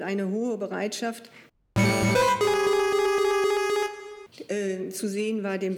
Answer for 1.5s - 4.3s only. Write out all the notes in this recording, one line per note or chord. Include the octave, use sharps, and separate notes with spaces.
A2 G3 C#7
B4 C5 B5
G4 G#4